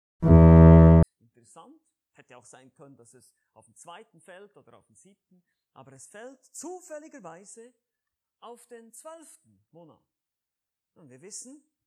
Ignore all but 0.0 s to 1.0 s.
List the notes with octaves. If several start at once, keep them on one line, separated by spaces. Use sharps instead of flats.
E2